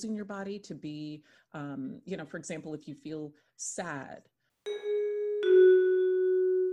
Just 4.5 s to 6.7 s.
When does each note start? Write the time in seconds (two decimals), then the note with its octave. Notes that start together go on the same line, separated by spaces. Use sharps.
4.66 G#4
5.43 F#4